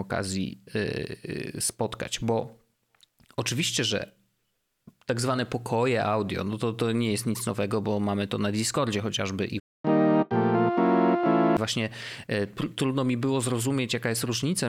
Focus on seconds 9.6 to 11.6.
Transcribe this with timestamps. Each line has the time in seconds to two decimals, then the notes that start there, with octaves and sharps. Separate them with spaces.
9.84 D#3 G3 A#3 D#4
10.31 A#2 F3 A3 G4
10.55 F4
10.77 F#3 A#3 C#4 E4
11.23 E3 A3 C#4 E4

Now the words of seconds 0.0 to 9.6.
okazji e, e, spotkać, bo oczywiście, że tak zwane pokoje audio, no to, to nie jest nic nowego, bo mamy to na Discordzie chociażby i